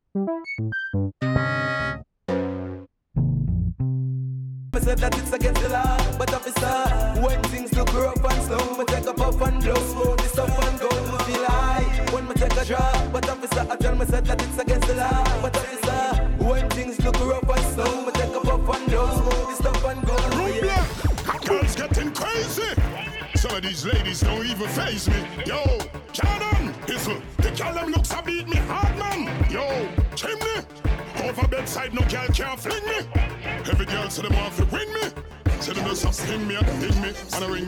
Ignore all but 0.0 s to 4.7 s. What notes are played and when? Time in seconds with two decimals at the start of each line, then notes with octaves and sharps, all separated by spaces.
0.15 G3
0.27 E4
0.44 C#7
0.58 A2
0.72 G6
0.93 G2
1.22 C3 D#5
1.35 G2 D3 C#4 D4
1.79 C#2 A2 D3
2.28 F#2 C#4 B4 C5
3.16 G#1 C3 D#3 A#3
3.47 A1 F2
3.80 C3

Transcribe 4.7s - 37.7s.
say that it's against the law. But officer, when things look rough and slow, me take a puff and blow, smoke this up and go. Me feel high when me take a drop. But officer, I tell say that it's against the law. But officer, when things look rough and slow, me take a puff and smoke this up and go. Yeah. Girls getting crazy. Some of these ladies don't even face me. Yo, Jordan, listen, the girl them looks a beat me hard, man. Yo, chimney, over bedside, no girl can't fling me. Every girl say them want to win me. Say them just sting me and ding me and a ring